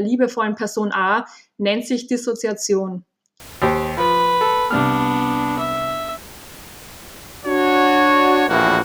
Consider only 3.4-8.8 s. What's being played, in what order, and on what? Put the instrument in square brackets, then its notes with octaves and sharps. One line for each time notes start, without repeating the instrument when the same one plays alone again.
[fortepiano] D#2 G4 C5
[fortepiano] F3 [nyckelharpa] B4
[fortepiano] A4
[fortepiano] C2 G3 F6 [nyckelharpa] B3 D4
[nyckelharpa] E5
[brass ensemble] D4 F#4 C#5
A#1 E2 A2 E3 A#3 F#4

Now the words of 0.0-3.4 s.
liebevollen Person A nennt sich Dissoziation.